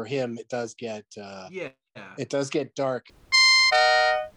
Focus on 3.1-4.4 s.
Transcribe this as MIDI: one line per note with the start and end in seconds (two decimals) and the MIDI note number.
3.33 3.69 84
3.72 4.13 70
3.72 4.21 75
3.72 4.21 78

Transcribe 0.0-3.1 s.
him it does get uh Yeah. it does get dark